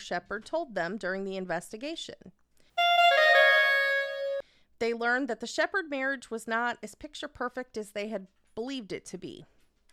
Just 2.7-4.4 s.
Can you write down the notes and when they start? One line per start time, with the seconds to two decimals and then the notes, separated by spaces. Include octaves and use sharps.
2.78 F5
2.98 F5
3.11 C#5
3.17 D#5
3.35 C#5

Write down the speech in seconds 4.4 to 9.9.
They learned that the Sheppard marriage was not as picture perfect as they had believed it to be.